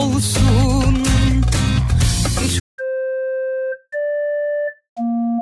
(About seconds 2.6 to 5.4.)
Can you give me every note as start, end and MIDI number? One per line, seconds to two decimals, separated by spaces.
2.79 3.72 72
3.93 4.67 74
4.98 5.38 58